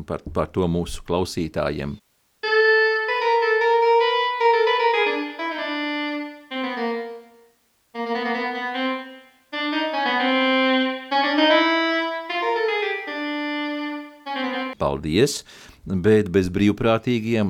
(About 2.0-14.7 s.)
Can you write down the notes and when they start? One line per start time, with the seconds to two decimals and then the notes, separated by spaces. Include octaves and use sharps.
2.43 A4
3.08 B4
3.21 A#4
3.42 A4
3.61 A#4
3.82 A#4
4.00 B4
4.40 A#4
4.53 A4
4.66 B4
4.79 A#4
4.93 G#4
5.06 D4
5.39 E4
5.50 D#4
5.58 D4
6.51 C4
6.63 B3
6.77 A#3
7.95 A#3
8.06 A#3
8.14 B3
8.25 A#3
8.34 B3
8.54 B3
8.74 C4
9.53 D4
9.72 D#4
9.93 C#4
10.05 B3
10.19 C4
11.11 C#4
11.23 D4
11.38 D#4
11.50 E4
12.30 F4
12.42 A#4
12.56 A4
12.68 G#4
12.82 G4
13.07 D4
14.26 C#4
14.36 C4
14.43 B3
14.53 C4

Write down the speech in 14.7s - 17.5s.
paldies. Bet bez brīvprātīgiem,